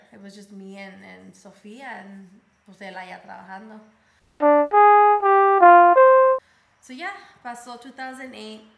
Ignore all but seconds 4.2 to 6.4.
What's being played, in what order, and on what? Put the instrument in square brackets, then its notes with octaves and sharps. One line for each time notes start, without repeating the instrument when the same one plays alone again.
[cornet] D4
G#4
G4
F4
C5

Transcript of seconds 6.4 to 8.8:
So yeah, pasó 2008.